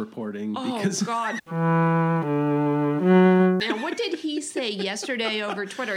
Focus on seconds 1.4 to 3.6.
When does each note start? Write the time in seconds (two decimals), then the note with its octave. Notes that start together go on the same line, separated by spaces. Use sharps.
1.52 E3
2.27 D3
3.03 F#3